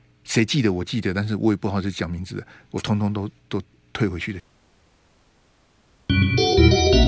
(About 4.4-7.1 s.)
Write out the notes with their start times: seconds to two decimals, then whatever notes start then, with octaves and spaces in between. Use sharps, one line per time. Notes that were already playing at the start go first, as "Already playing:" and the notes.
6.10 F#2 B2 G3 C#4
6.23 B2
6.38 F4 G4 A4 F#5
6.58 E2 A#2 G3 E4
6.71 F#4 G4 D#5 F#5
6.93 A#1 B2 A#3 C#4 E5 F#5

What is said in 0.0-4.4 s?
谁寄的我记得，但是我也不好意思讲名字的，我通通都都退回去了。